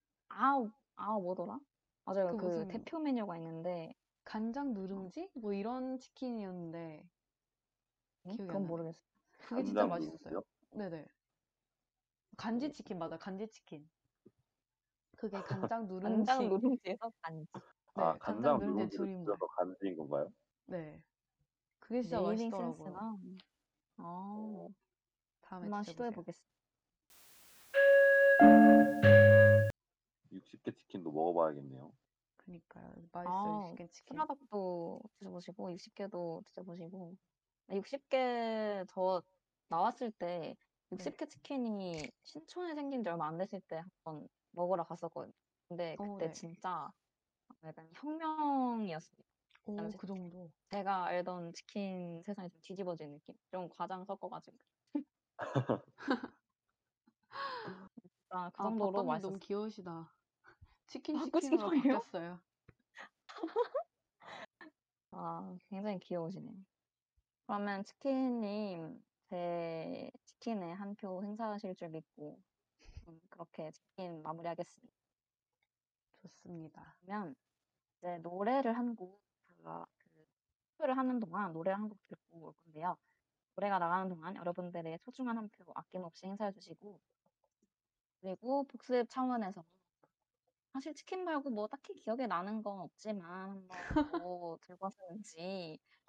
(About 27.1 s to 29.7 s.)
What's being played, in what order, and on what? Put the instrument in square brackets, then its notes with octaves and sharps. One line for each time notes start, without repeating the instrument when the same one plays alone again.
[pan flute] C#5
[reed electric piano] A3 D4 F5
[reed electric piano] G#2 [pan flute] C#5